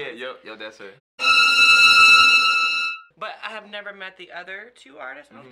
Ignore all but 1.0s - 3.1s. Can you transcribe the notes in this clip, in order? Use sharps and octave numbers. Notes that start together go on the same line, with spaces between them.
E6 F6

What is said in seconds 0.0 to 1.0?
yeah. Yep. Yep. That's her.